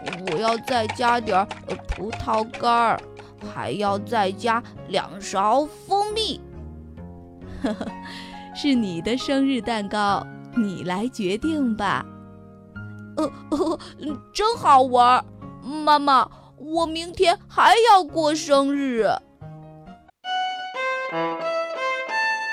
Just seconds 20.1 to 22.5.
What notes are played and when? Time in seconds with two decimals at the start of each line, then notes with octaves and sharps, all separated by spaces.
20.25 F#5
20.75 C5
21.13 E3
21.43 E5
21.77 C5
22.10 A5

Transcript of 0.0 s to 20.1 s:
我要再加点葡萄干儿，还要再加两勺蜂蜜。呵呵，是你的生日蛋糕，你来决定吧。呃，呃真好玩，妈妈，我明天还要过生日。